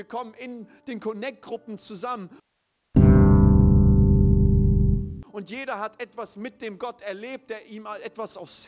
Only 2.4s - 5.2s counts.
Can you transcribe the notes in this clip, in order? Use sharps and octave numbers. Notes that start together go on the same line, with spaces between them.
E1 D2 G2 C3